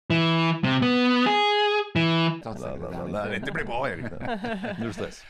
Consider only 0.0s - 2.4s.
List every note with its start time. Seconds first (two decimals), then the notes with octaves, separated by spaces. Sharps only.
0.10 E3
0.64 C3
0.82 B3
1.26 G#4
1.96 E3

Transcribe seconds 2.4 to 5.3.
Nei, nei, nei, statssekretær. dette blir bra, Erik. Null stress.